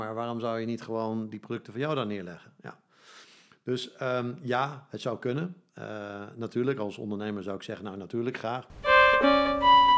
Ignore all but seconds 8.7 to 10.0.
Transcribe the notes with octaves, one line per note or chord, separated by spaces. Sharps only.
C5 D5
C#4 D5
B5